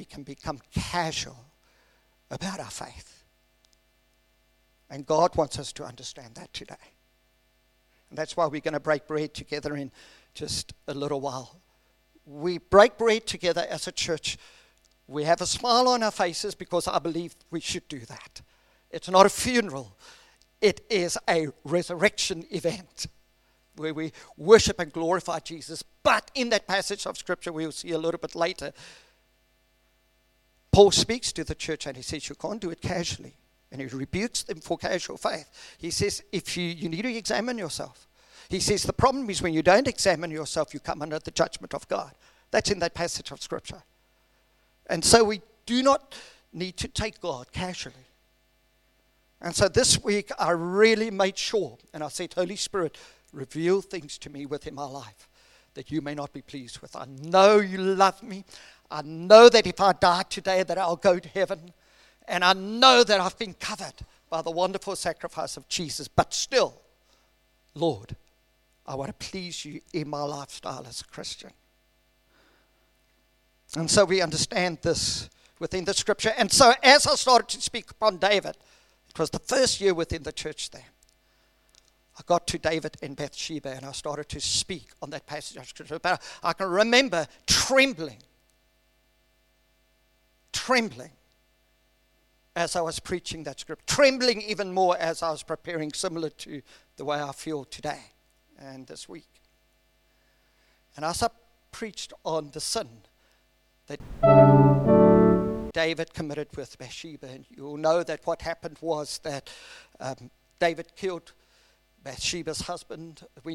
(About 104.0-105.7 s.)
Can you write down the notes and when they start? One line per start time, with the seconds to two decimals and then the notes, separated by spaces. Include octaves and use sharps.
104.23 C#3 G3 D4 E5
104.85 A2 F#3 A3 D4 D5